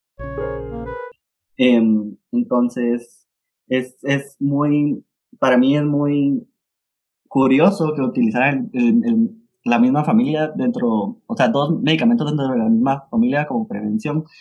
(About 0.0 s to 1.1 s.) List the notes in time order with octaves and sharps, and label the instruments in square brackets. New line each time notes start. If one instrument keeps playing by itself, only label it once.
[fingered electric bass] A#1 C#3 [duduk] C#5
[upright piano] G#4 A#4 C5
[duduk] A#3
B4